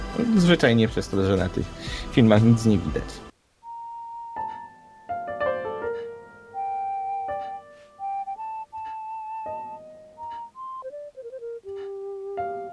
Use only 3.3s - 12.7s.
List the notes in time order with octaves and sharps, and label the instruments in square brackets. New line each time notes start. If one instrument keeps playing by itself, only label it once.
[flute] A#5
[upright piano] A5
F5
D5
D5
C5
A4
A#4
[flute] G5
[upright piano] D5
[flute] G5
G5
A5
A5
[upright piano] D#5
[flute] A#5
C6
C5
D5
C5
A#4
C5
A#4
G4
[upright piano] F5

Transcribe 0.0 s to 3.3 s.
Zwyczajnie przez to, że na tych filmach nic nie widać.